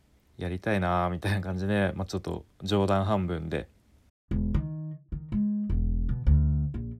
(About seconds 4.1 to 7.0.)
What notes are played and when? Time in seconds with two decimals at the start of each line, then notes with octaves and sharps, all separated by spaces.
4.31 E1
4.54 D#3
5.12 D#3
5.32 G#3
5.70 E1
6.09 B2
6.27 D2
6.74 A#1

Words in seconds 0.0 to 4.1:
やりたいなみたいな感じで、まあ、ちょっと冗談半分で